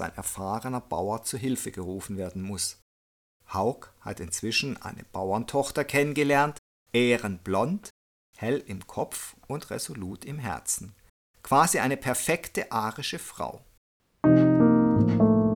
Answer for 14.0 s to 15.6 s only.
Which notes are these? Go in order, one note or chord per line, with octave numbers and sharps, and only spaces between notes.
C3 F3 D#4
A#3
A2 F3 A#3
A3